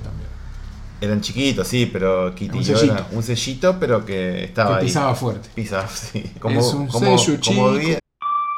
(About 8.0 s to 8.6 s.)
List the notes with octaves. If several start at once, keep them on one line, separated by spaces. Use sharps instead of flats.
D6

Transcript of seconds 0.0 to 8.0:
también. Eran chiquitos, sí, pero Kitty Un Yo sellito. era un sellito, pero que estaba Que ahí. pisaba fuerte. Pisaba, sí. Como, Es un como- sello como chico bien,